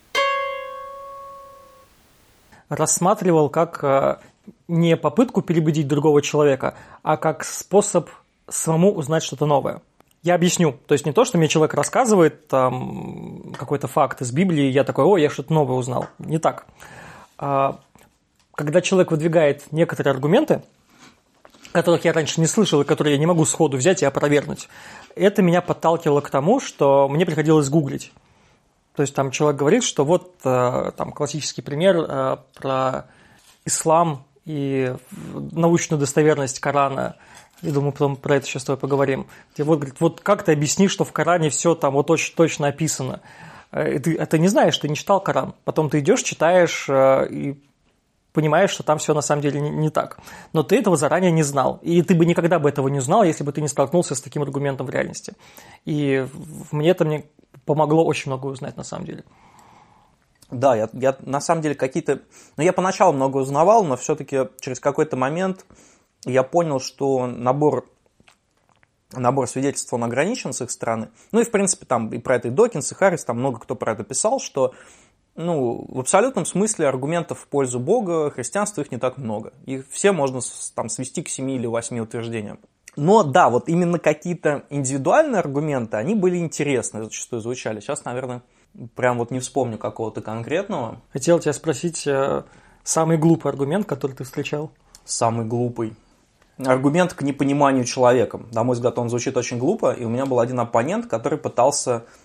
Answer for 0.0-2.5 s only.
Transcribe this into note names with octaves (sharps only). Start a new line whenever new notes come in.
C5 C#5